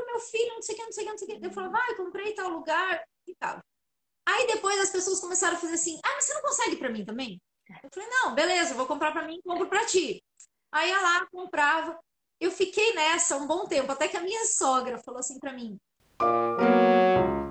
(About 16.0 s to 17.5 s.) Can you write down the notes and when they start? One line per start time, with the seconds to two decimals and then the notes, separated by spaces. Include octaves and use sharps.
16.20 A#2 F5 D6
16.59 F#3 A#3 B3 A#4
17.15 C#2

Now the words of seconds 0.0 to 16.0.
o meu filho, não sei o que, não sei o que, não sei o que. Eu falava: Vai, comprei tal lugar e tal. Aí depois as pessoas começaram a fazer assim: Ah, mas você não consegue para mim também? Eu falei: Não, beleza, vou comprar para mim, compro para ti. Aí ia lá, comprava. Eu fiquei nessa um bom tempo, até que a minha sogra falou assim para mim: